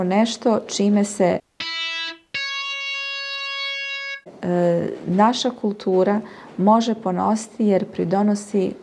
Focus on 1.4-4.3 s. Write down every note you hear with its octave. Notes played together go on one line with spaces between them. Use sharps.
E4
C#5